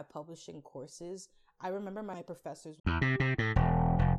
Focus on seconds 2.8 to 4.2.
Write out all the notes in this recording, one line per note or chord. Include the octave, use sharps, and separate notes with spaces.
E2
C3
C3
A2
E1
F1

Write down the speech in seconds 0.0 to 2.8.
publishing courses, I remember my professors